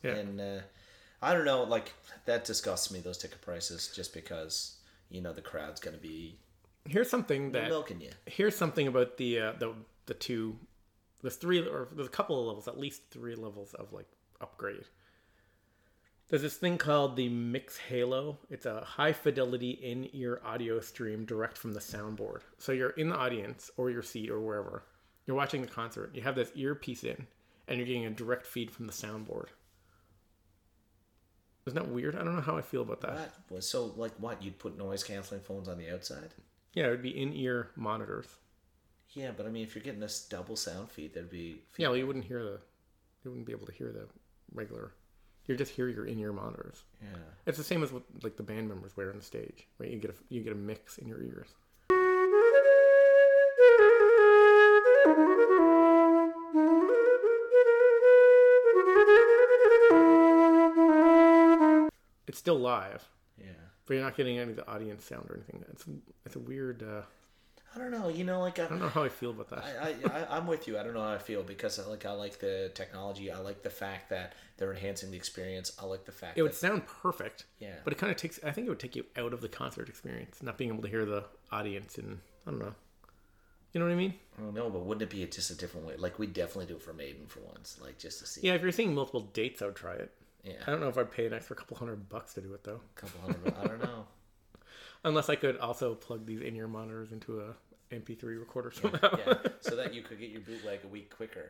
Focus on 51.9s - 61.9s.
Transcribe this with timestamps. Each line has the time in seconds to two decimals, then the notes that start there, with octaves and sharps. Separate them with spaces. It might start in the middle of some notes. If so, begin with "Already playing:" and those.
Already playing: F#4
52.31 G#4
52.42 A#4
52.53 C#5
52.63 C#5
53.58 B4
53.69 A#4
53.79 G#4
53.89 A#4
54.00 G#4
54.09 A#4
54.18 G#4
54.84 B4
54.95 C#5
55.05 D#4
55.16 D#4
55.27 F#4
55.37 A#4
55.48 F#4
55.58 E4
56.53 D#4
56.67 E4
56.81 F#4
56.89 B4
56.95 A#4
57.06 B4
57.22 G#4
57.27 A#4
57.52 B4
57.65 A#4
57.80 B4
57.90 A#4
58.01 B4
58.64 A#4
58.74 F#4
58.85 F#4
58.96 G#4
59.06 G#4
59.17 A#4
59.27 A#4
59.38 B4
59.48 B4
59.59 B4
59.65 G#4
59.69 A#4
59.80 A#4
59.91 E4
60.75 E4
60.88 D#4
61.02 E4
61.59 D#4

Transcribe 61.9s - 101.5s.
It's still live, Yeah. but you're not getting any of the audience sound or anything. It's it's a weird. Uh, I don't know. You know, like I, I don't know how I feel about that. I, I, I'm with you. I don't know how I feel because I like I like the technology. I like the fact that they're enhancing the experience. I like the fact it would sound perfect. Yeah. But it kind of takes. I think it would take you out of the concert experience, not being able to hear the audience, and I don't know. You know what I mean? I don't know, but wouldn't it be just a different way? Like we definitely do it for Maiden for once, like just to see. Yeah, if you're seeing multiple dates, I would try it. Yeah. I don't know if I'd pay an extra couple hundred bucks to do it though. couple hundred. I don't know. Unless I could also plug these in-ear monitors into a MP3 recorder somehow. Yeah, so that you could get your bootleg a week quicker.